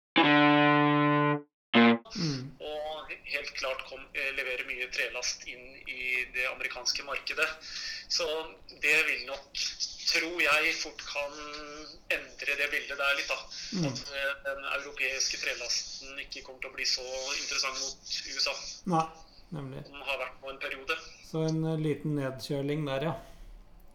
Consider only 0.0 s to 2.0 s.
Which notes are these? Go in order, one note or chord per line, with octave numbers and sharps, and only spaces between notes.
E3
D3
A#2